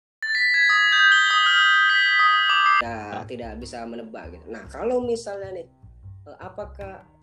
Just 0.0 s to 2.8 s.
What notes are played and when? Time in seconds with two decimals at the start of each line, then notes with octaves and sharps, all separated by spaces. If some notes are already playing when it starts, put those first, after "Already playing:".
0.23 A6
0.35 B6
0.54 G#6
0.69 D#6
0.92 G6
1.12 G7
1.31 D#6
1.46 F6
1.90 B6
2.19 D#6
2.50 D6
2.66 C7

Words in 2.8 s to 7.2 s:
tidak tidak bisa menebak gitu. Nah, kalau misalnya nih apakah